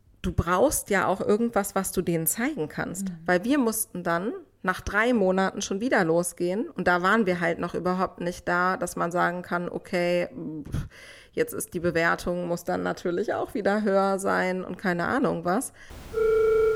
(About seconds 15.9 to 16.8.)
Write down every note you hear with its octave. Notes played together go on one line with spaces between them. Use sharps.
A4 A#4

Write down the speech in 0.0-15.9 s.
du brauchst ja auch irgendwas, was du denen zeigen kannst. Weil wir mussten dann nach drei Monaten schon wieder losgehen. Und da waren wir halt noch überhaupt nicht da, dass man sagen kann, okay, jetzt ist die Bewertung, muss dann natürlich auch wieder höher sein und keine Ahnung was.